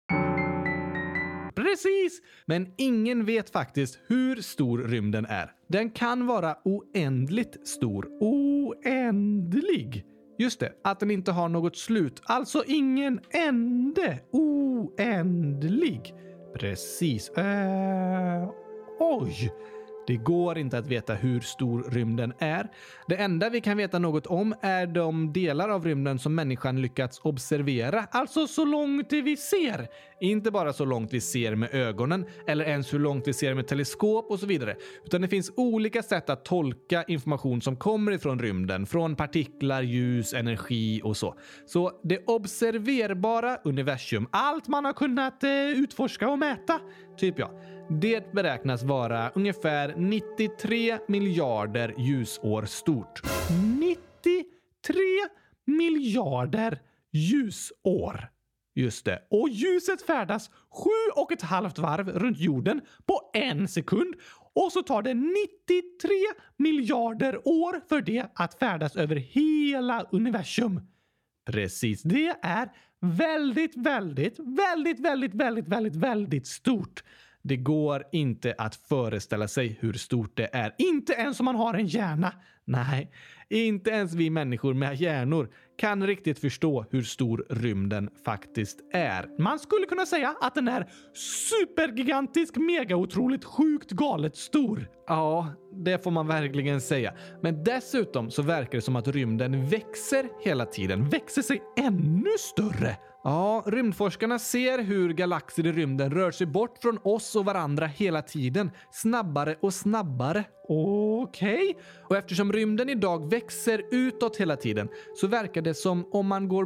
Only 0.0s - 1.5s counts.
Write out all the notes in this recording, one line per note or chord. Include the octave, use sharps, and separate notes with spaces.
F2 D3 F#3 C#7
C7
B6
A#6
B6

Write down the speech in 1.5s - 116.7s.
Precis! Men ingen vet faktiskt hur stor rymden är. Den kan vara oändligt stor. Oändlig? Just det, att den inte har något slut. Alltså ingen ände. Oändlig. Precis. Äh, oj! Det går inte att veta hur stor rymden är. Det enda vi kan veta något om är de delar av rymden som människan lyckats observera, alltså så långt vi ser. Inte bara så långt vi ser med ögonen eller ens hur långt vi ser med teleskop och så vidare, utan det finns olika sätt att tolka information som kommer ifrån rymden, från partiklar, ljus, energi och så. Så det observerbara universum, allt man har kunnat eh, utforska och mäta, typ ja, det beräknas vara ungefär 93 miljarder ljusår stort. 93 miljarder ljusår! Just det. Och ljuset färdas sju och ett halvt varv runt jorden på en sekund. Och så tar det 93 miljarder år för det att färdas över hela universum. Precis. Det är väldigt, väldigt, väldigt, väldigt, väldigt, väldigt, väldigt stort. Det går inte att föreställa sig hur stort det är. Inte ens om man har en hjärna. Nej, inte ens vi människor med hjärnor kan riktigt förstå hur stor rymden faktiskt är. Man skulle kunna säga att den är supergigantisk, megaotroligt, sjukt galet stor. Ja, det får man verkligen säga. Men dessutom så verkar det som att rymden växer hela tiden. Växer sig ännu större. Ja, rymdforskarna ser hur galaxer i rymden rör sig bort från oss och varandra hela tiden. Snabbare och snabbare. Okej. Okay. Och eftersom rymden idag växer utåt hela tiden så verkar det som om man går